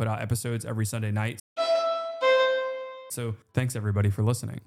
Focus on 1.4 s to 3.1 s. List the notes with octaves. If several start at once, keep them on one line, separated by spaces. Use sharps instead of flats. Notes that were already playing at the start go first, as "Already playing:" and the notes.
E5
C5